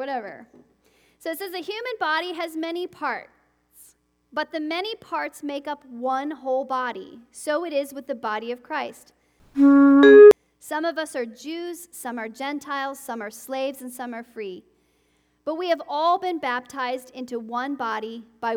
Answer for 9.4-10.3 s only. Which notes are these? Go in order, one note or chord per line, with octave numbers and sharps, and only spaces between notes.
C#4
G#4